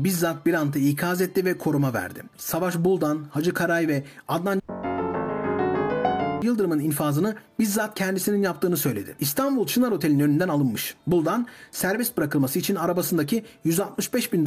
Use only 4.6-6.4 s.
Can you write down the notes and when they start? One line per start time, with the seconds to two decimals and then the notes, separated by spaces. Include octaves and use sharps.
4.69 F#1
4.83 F#2 F5
4.98 F3 A4
5.14 G#1 A4
5.28 G#3
5.44 F#2 G#4
5.59 D3 F#4
5.74 G#1 G#4
5.89 G#3 B4
6.04 F#2 F#5
6.20 D3 F5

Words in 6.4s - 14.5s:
Yıldırım'ın infazını bizzat kendisinin yaptığını söyledi. İstanbul Çınar Oteli'nin önünden alınmış. Buldan serbest bırakılması için arabasındaki 165 bin